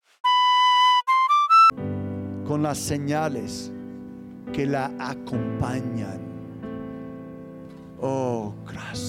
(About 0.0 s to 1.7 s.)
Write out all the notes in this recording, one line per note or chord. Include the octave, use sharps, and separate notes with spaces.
B5
C6
D6
E6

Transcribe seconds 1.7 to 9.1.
con las señales que la acompañan.